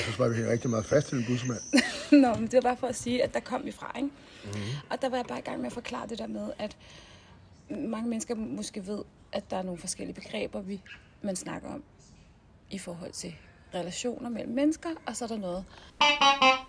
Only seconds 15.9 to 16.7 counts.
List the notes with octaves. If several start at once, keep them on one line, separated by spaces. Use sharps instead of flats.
D4
C#4
C4